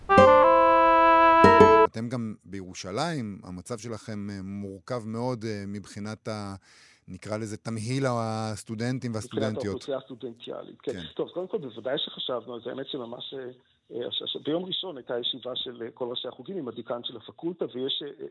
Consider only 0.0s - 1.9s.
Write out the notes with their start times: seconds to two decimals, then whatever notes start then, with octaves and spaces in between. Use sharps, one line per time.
0.09 G4
0.18 C5
0.26 D4
0.43 E4
1.44 A#4
1.60 A4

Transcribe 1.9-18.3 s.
אתם גם בירושלים, המצב שלכם אה, מורכב מאוד אה, מבחינת ה... נקרא לזה תמהיל הסטודנטים והסטודנטיות. מבחינת האוכלוסייה הסטודנטיאלית, כן. כן. טוב, קודם כל, בוודאי שחשבנו זה. האמת שממש ביום ראשון הייתה ישיבה של אה, כל ראשי החוגים עם הדיקן של הפקולטה, ויש אה,